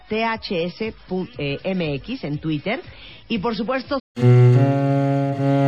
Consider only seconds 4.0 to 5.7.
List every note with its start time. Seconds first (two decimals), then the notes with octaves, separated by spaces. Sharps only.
4.18 B2
4.59 C#3
5.37 C#3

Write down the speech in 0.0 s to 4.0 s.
ths.mx en Twitter. Y por supuesto,